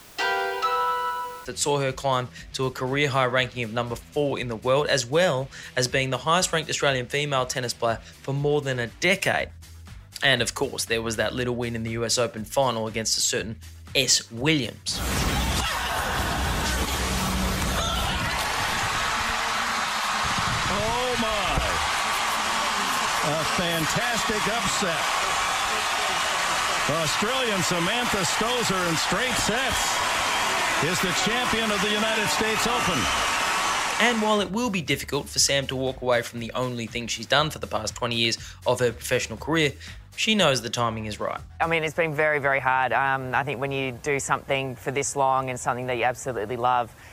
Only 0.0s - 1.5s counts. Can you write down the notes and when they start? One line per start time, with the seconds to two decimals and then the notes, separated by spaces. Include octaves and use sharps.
0.19 G4 A#4 B4 F5
0.62 B4 E6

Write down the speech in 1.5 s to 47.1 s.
that saw her climb to a career high ranking of number four in the world, as well as being the highest ranked Australian female tennis player for more than a decade. And of course, there was that little win in the US Open final against a certain S. Williams. Oh my. A fantastic upset. Australian Samantha Stosur in straight sets is the champion of the United States Open. And while it will be difficult for Sam to walk away from the only thing she's done for the past 20 years of her professional career, she knows the timing is right. I mean, it's been very, very hard. Um, I think when you do something for this long and something that you absolutely love,